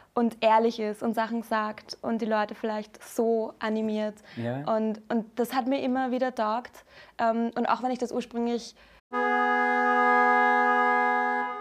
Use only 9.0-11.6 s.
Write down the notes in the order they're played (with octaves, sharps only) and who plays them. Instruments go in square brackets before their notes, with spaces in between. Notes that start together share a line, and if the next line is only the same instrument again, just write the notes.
[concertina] B3 G#4